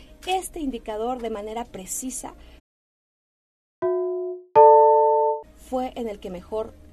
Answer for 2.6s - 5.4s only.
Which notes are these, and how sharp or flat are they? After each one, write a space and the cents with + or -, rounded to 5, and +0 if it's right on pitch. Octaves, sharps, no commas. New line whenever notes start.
F#4 -35 E5 +5
A4 +0 D5 +30 A5 +25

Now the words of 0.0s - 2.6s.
este indicador de manera precisa